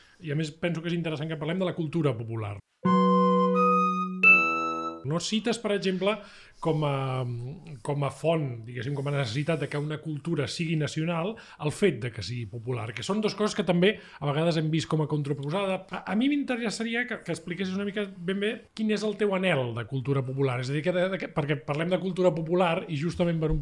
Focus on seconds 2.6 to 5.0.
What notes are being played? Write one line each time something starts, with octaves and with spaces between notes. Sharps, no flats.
F#3 B4 C6
D#6
E2 E6 E7